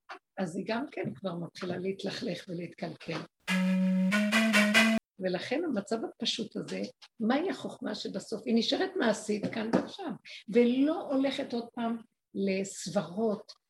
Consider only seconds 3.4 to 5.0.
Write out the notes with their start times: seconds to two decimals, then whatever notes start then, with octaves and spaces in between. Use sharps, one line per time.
3.48 F#3
4.12 G#3
4.32 A3
4.53 G#3
4.74 A3